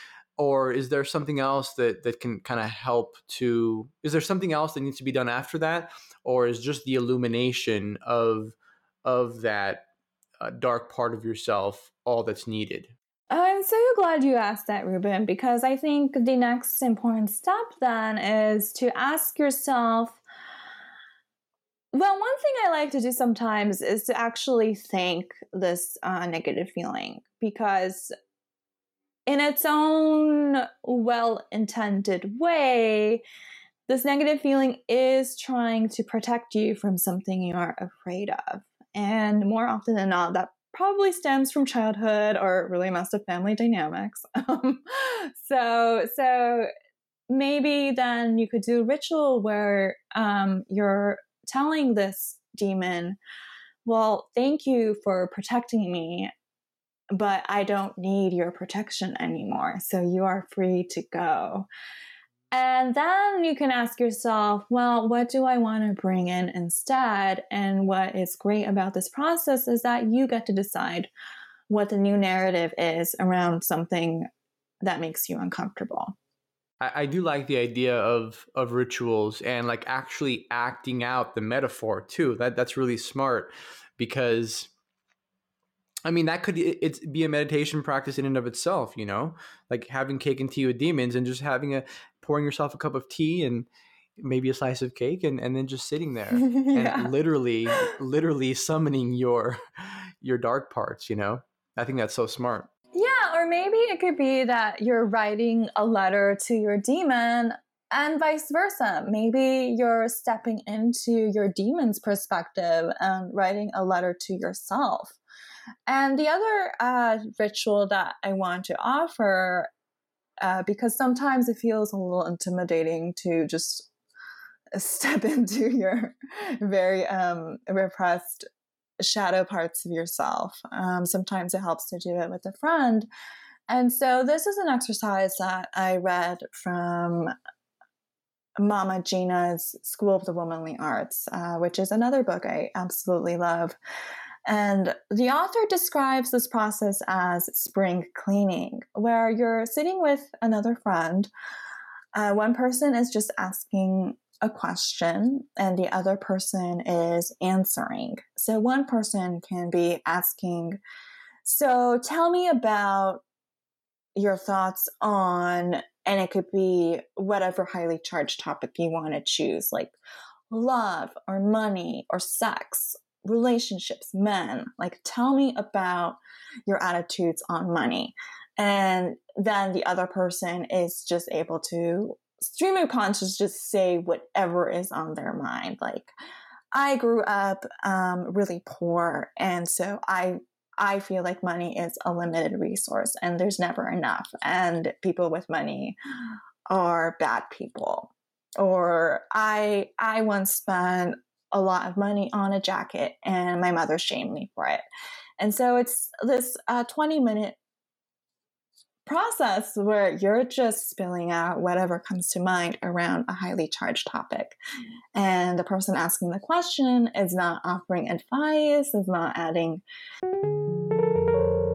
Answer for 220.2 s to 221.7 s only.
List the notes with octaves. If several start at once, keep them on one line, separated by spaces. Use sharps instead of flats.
F#4
G4
D3 G#4
F3
F3 A4
A#4
A4
F2 A#4
A#4
C#5
F2 C5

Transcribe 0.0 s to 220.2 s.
Or is there something else that that can kind of help to is there something else that needs to be done after that? Or is just the illumination of of that uh, dark part of yourself all that's needed I'm so glad you asked that, Ruben, because I think the next important step then is to ask yourself. Well, one thing I like to do sometimes is to actually thank this uh, negative feeling because in its own well intended way, this negative feeling is trying to protect you from something you are afraid of. And more often than not, that probably stems from childhood or really messed up family dynamics. Um, so, so maybe then you could do a ritual where um, you're telling this demon, well, thank you for protecting me but I don't need your protection anymore. So you are free to go. And then you can ask yourself, well, what do I want to bring in instead? And what is great about this process is that you get to decide what the new narrative is around something that makes you uncomfortable. I, I do like the idea of of rituals and like actually acting out the metaphor too. That that's really smart because I mean, that could it's be a meditation practice in and of itself, you know, like having cake and tea with demons and just having a pouring yourself a cup of tea and maybe a slice of cake and, and then just sitting there yeah. and literally literally summoning your your dark parts, you know. I think that's so smart. Yeah, or maybe it could be that you're writing a letter to your demon and vice versa. Maybe you're stepping into your demon's perspective and writing a letter to yourself. And the other uh, ritual that I want to offer, uh, because sometimes it feels a little intimidating to just step into your very um, repressed shadow parts of yourself. Um, sometimes it helps to do it with a friend. And so this is an exercise that I read from Mama Gena's School of the Womanly Arts, uh, which is another book I absolutely love. And the author describes this process as spring cleaning, where you're sitting with another friend. Uh, one person is just asking a question and the other person is answering. So one person can be asking, So tell me about your thoughts on, and it could be whatever highly charged topic you want to choose, like love or money or sex, relationships, men. Like, tell me about your attitudes on money. And then the other person is just able to stream of conscious just say whatever is on their mind. Like, I grew up um, really poor, and so I I feel like money is a limited resource, and there's never enough. And people with money are bad people. Or I I once spent a lot of money on a jacket, and my mother shamed me for it. And so it's this uh, 20 minute process where you're just spilling out whatever comes to mind around a highly charged topic. And the person asking the question is not offering advice, is not adding